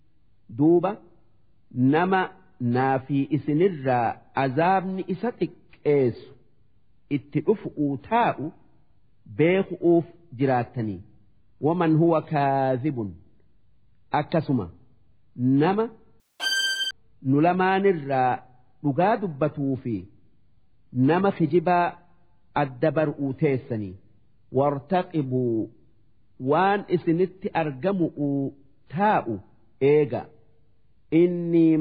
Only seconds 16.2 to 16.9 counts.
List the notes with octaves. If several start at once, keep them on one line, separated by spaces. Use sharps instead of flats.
G6